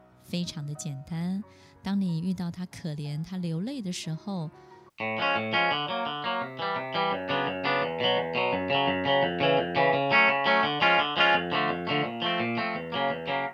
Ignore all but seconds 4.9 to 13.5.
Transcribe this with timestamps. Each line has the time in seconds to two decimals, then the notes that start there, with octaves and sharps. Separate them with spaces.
5.00 A2
5.18 F3 G#3 C#4
5.36 A2
5.53 F3 G#3 C#4
5.71 D3
5.88 F#3 A#3
6.06 D3
6.24 F#3 A#3
6.41 C3
6.59 E3 G3
6.76 C3
6.94 E3 G3
7.12 F#2
7.29 C#3 F#3 B3 D4
7.47 F#2
7.64 C#3 F#3 B3 D4
7.82 E2
8.00 B2 F#3
8.17 E2
8.35 B2 F#3
8.53 F#2
8.70 C#3 F#3
8.88 F#2
9.05 C#3 F#3
9.23 F2
9.40 C#3 E3
9.58 F2
9.76 C#3 E3
9.93 C#3
10.11 F#3 A3 C#4
10.28 C#3
10.46 F#3 A3 C#4
10.64 D3
10.81 F3 G#3 C#4 F4
10.99 D3
11.17 F3 G#3 C#4 F4
11.34 F2
11.52 D3 F3 A3
11.69 F2
11.87 D3 F3 A3
12.05 A#2
12.22 F3 A3 C4
12.40 A#2
12.57 F3 A3 C4
12.75 E2
12.92 C#3 F#3 A#3
13.10 E2
13.28 C#3 F#3 A#3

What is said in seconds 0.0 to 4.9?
非常的简单。当你遇到他可怜、他流泪的时候，